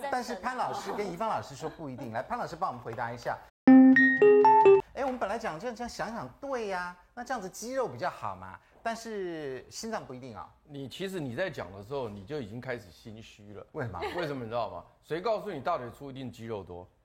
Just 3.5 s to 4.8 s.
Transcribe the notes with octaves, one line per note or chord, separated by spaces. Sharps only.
C4
A#6
G#4
A5
G4